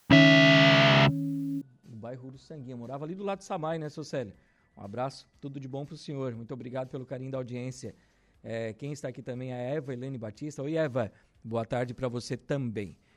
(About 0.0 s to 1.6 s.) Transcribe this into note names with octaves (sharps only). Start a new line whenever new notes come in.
C#2 D#3 C#4 E5